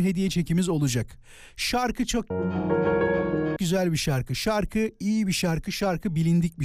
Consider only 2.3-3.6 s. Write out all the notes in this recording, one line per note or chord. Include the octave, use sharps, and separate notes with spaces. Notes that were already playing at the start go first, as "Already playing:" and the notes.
Already playing: F#2 A#4
F3
G#1
F3 A#4 C#5
C2 A#4 C#5
F3 A#4 C#5
G#1
D#3